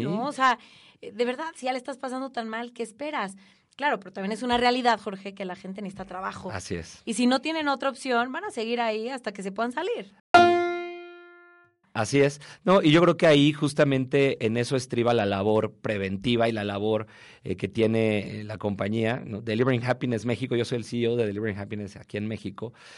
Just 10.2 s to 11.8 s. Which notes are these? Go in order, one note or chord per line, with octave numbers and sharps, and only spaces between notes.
F4 F5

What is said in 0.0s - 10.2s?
no? O sea, de verdad, si ya le estás pasando tan mal, ¿qué esperas? Claro, pero también es una realidad, Jorge, que la gente necesita trabajo. Así es. Y si no tienen otra opción, van a seguir ahí hasta que se puedan salir.